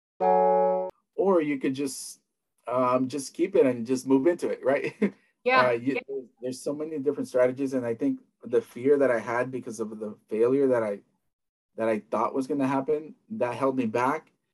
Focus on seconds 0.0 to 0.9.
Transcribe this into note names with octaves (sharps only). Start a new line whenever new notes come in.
F#3 A4 F#5 G#5